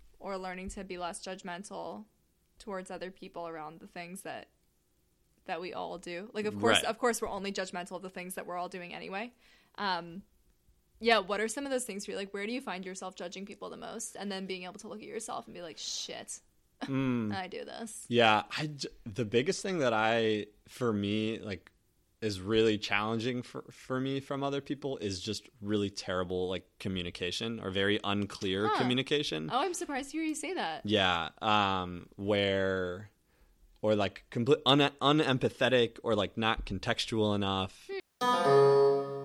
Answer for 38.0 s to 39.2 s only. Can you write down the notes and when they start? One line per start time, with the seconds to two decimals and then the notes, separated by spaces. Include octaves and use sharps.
38.21 B3
38.33 F3
38.45 C#3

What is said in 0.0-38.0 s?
or learning to be less judgmental towards other people around the things that that we all do. Like of course, Right. of course, we're only judgmental of the things that we're all doing anyway. Um, yeah, what are some of those things for you? Like, where do you find yourself judging people the most, and then being able to look at yourself and be like, "Shit, I do this." Yeah, I the biggest thing that I for me like is really challenging for for me from other people is just really terrible like communication or very unclear Huh. communication. Oh, I'm surprised to hear you say that. Yeah, um where or like complete un- unempathetic or like not contextual enough.